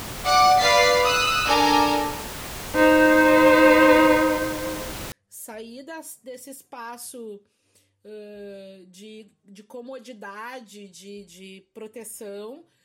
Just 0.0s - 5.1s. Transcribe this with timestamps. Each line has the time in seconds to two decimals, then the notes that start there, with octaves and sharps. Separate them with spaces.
0.24 D5 F#5 D6 C#7
0.59 B4 D5 F5 A6 B6 C7
1.04 D#6 E6 F#6
1.46 D4 A4 A#4 G#5 A#5
2.75 D#4 C5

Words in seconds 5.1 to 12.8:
sair das, desse espaço uh, de, de comodidade, de, de proteção